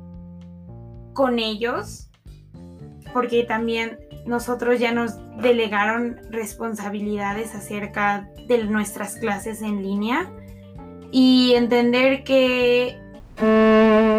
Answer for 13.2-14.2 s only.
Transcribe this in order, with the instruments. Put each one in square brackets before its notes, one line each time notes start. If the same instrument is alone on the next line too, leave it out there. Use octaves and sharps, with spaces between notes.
[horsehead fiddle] A3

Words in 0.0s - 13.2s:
con ellos, porque también nosotros ya nos delegaron responsabilidades acerca de nuestras clases en línea y entender que